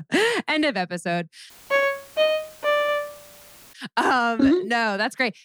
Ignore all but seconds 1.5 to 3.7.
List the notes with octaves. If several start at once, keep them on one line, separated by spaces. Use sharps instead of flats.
C#5
D#5
D5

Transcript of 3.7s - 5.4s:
Um, mm-hmm. No, that's great.